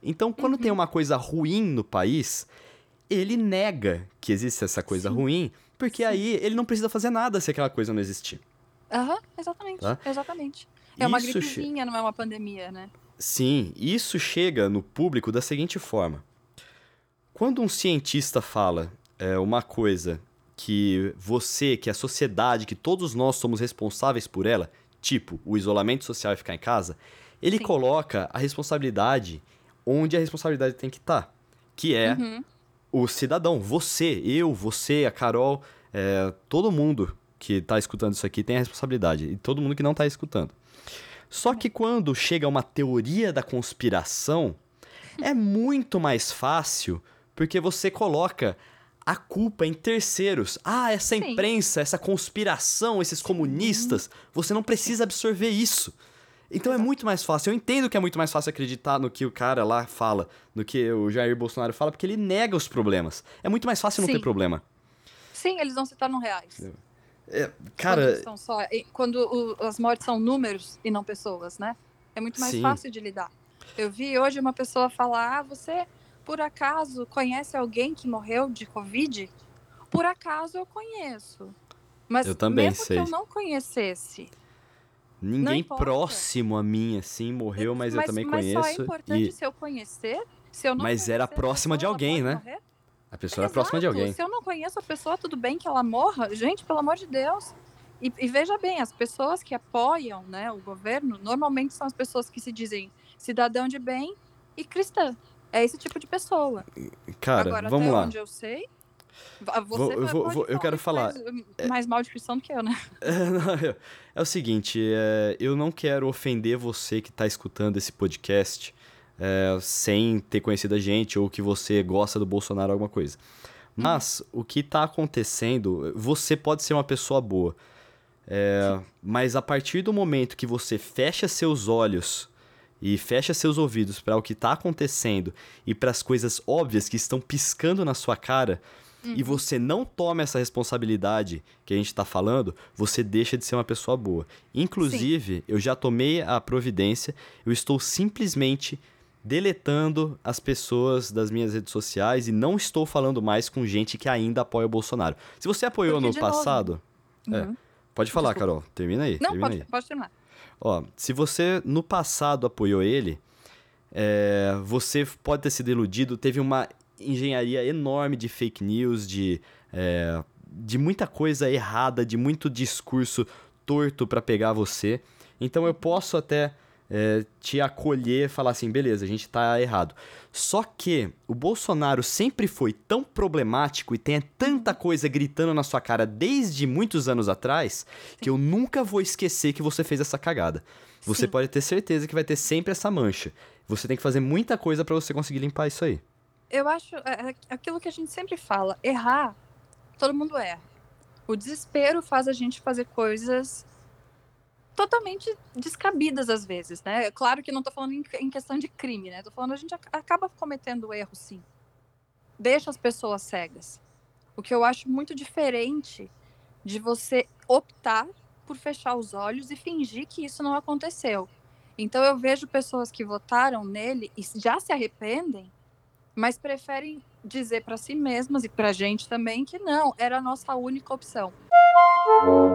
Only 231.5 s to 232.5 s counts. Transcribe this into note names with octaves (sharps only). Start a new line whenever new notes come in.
F5
C6
A4
F#2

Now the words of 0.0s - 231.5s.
Então, quando uhum. tem uma coisa ruim no país, ele nega que existe essa coisa Sim. ruim, porque Sim. aí ele não precisa fazer nada se aquela coisa não existir. Aham, exatamente, Tá? exatamente. É uma Isso che- gripezinha, não é uma pandemia, né? Sim, isso chega no público da seguinte forma: quando um cientista fala é, uma coisa que você, que a sociedade, que todos nós somos responsáveis por ela, tipo o isolamento social e ficar em casa, ele Sim. coloca a responsabilidade onde a responsabilidade tem que estar, que é Uhum. o cidadão, você, eu, você, a Carol, é, todo mundo que tá escutando isso aqui tem a responsabilidade, e todo mundo que não tá escutando. Só que quando chega uma teoria da conspiração, é muito mais fácil, porque você coloca a culpa em terceiros. Ah, essa Sim. imprensa, essa conspiração, esses comunistas, você não precisa absorver isso. Então é muito mais fácil. Eu entendo que é muito mais fácil acreditar no que o cara lá fala, no que o Jair Bolsonaro fala, porque ele nega os problemas. É muito mais fácil não Sim. ter problema. Sim, eles não se tornam reais. É, Quando, cara, são só, quando o- as mortes são números e não pessoas, né? É muito mais Sim. fácil de lidar. Eu vi hoje uma pessoa falar: ah, você por acaso conhece alguém que morreu de Covid? Por acaso eu conheço. Mas Eu também mesmo sei. que eu não conhecesse. ninguém importa. próximo a mim, assim, morreu, mas, eu também mas conheço. só é importante e se eu conhecer. Se eu não Mas era próxima de alguém, né? morrer? A pessoa era próxima de Exato. alguém. Se eu não conheço a pessoa, tudo bem que ela morra. Gente, pelo amor de Deus. E, e veja bem, as pessoas que apoiam né, o governo, normalmente são as pessoas que se dizem cidadão de bem e cristã. É esse tipo de pessoa. Cara, Agora, vamos até lá. onde eu sei. Vou- eu vou- vou- eu quero falar. Mais, mais mal de cristão do que eu, né? É, não, é- é o seguinte, é, eu não quero ofender você que tá escutando esse podcast é, sem ter conhecido a gente ou que você gosta do Bolsonaro alguma coisa. Mas o que tá acontecendo, você pode ser uma pessoa boa. É, mas a partir do momento que você fecha seus olhos e fecha seus ouvidos para o que tá acontecendo e para as coisas óbvias que estão piscando na sua cara, e você não toma essa responsabilidade que a gente tá falando, você deixa de ser uma pessoa boa. Inclusive, eu já tomei a providência, eu estou simplesmente deletando as pessoas das minhas redes sociais e não estou falando mais com gente que ainda apoia o Bolsonaro. Se você apoiou Porque, no passado, é, Uhum. pode falar, Desculpa. Carol. Termina aí. Não, termina pode, aí. pode terminar. Ó, se você no passado apoiou ele, é, você pode ter sido iludido. Teve uma engenharia enorme de fake news, de, é, de muita coisa errada, de muito discurso torto pra pegar você. Então eu posso até é, te acolher e falar assim, beleza, a gente tá errado. Só que o Bolsonaro sempre foi tão problemático e tem tanta coisa gritando na sua cara desde muitos anos atrás que eu nunca vou esquecer que você fez essa cagada. Você Sim. pode ter certeza que vai ter sempre essa mancha. Você tem que fazer muita coisa pra você conseguir limpar isso aí. Eu acho é, é aquilo que a gente sempre fala, errar, todo mundo erra. O desespero faz a gente fazer coisas totalmente descabidas às vezes, né? Claro que não tô falando em, questão de crime, né? Tô falando a gente ac- acaba cometendo erro, sim. Deixa as pessoas cegas. O que eu acho muito diferente de você optar por fechar os olhos e fingir que isso não aconteceu. Então eu vejo pessoas que votaram nele e já se arrependem mas preferem dizer para si mesmas e para a gente também que não, era a nossa única opção.